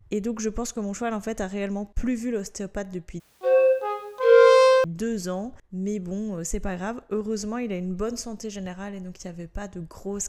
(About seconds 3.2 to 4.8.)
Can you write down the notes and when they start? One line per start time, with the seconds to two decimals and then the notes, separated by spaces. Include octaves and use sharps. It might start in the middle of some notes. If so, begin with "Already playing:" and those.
3.42 F#4 C5
3.82 G#4
4.21 A#4 C5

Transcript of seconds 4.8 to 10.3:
deux ans. Mais bon, euh, c'est pas grave. Heureusement, il a une bonne santé générale et donc il n'y avait pas de grosses